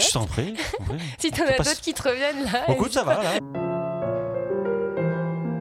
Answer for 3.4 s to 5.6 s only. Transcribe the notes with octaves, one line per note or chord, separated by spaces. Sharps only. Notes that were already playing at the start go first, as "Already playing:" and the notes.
Already playing: C#3
F3 E5
A#2 C#5
C5
G3
A#4
E3 C5
A#3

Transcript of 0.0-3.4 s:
Je t'en prie. prie. Si t'en as d'autres qui te reviennent là. Bon, écoute, ça va, là.